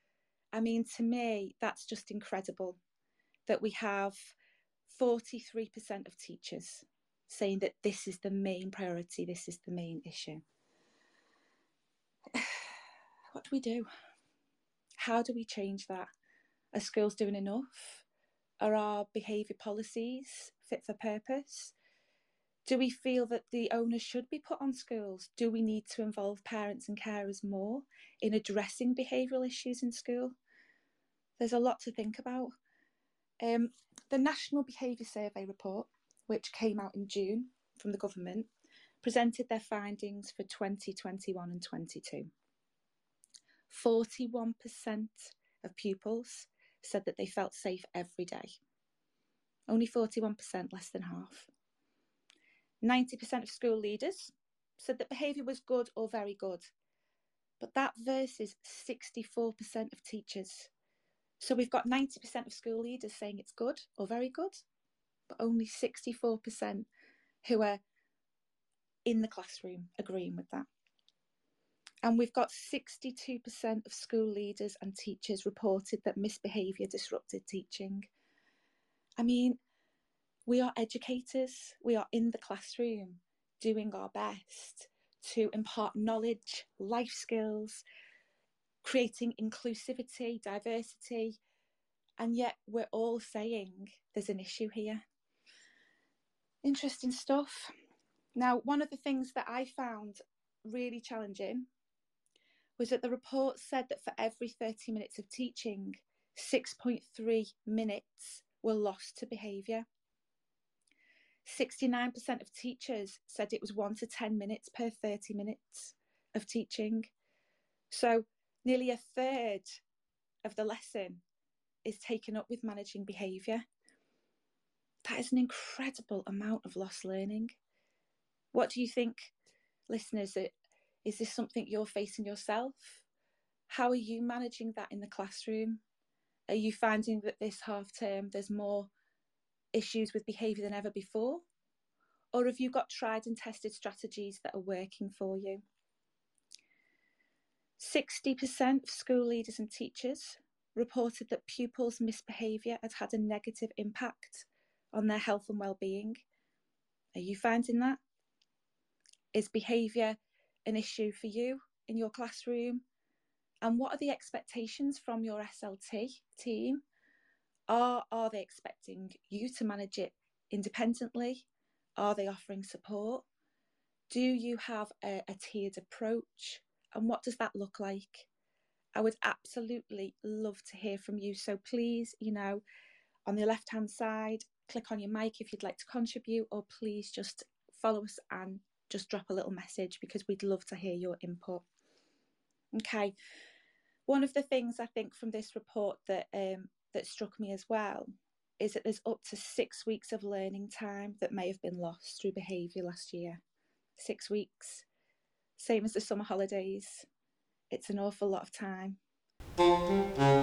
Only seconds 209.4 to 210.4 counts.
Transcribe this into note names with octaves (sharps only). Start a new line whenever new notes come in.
F3
G3
C#3